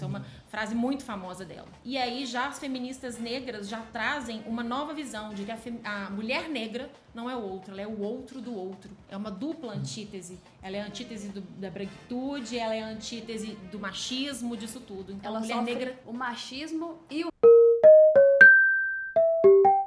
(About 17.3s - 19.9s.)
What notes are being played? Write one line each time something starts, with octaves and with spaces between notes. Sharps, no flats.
A#4
D#5
C#5
G6
E5
G4
G5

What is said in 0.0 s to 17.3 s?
é uma frase muito famosa dela. E aí já as feministas negras já trazem uma nova visão de que a, a mulher negra não é o outro, ela é o outro do outro. É uma dupla antítese. Ela é a antítese do- da branquitude, ela é a antítese do machismo, disso tudo. Então Ela a mulher sofre negra o machismo e o